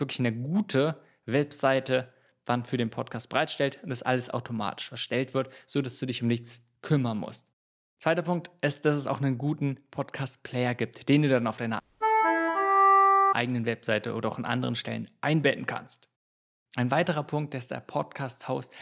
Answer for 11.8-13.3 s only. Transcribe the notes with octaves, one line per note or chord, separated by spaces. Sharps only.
A4
E4
G4